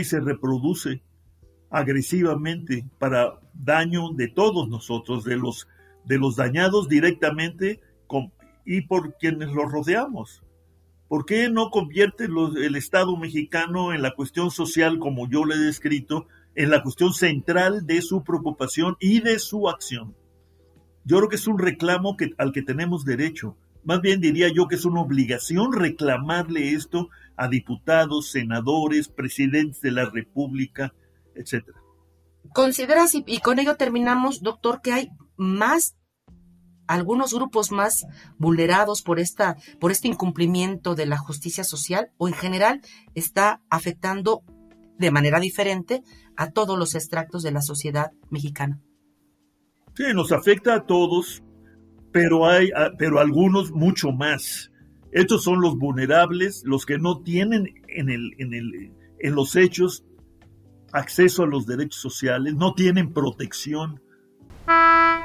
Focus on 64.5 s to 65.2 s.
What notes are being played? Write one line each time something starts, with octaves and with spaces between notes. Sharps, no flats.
E4